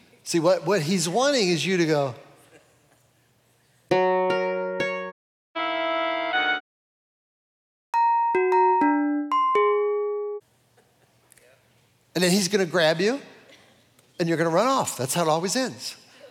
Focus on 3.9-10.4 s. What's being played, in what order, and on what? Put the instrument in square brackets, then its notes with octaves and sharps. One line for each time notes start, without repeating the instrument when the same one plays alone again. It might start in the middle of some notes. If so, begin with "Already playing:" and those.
[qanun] F#3
A#4
C#5
[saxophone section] D#3 E4 E5 F5
D2 D#3 F#5
[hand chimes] A#5
F#4
A#5
D4
C6
G#4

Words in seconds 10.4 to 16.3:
and then he's going to grab you and you're going to run off. That's how it always ends.